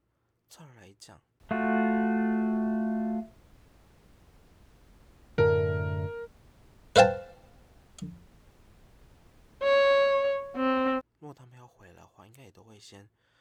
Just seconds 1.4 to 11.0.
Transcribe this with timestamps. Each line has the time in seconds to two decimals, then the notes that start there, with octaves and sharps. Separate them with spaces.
1.51 A3 F4 F#4
5.38 F#2 A2 D3 A#4
6.96 B4 C5 F5 G5 A5
9.64 C#5
10.57 C4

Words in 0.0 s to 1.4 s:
照理来讲，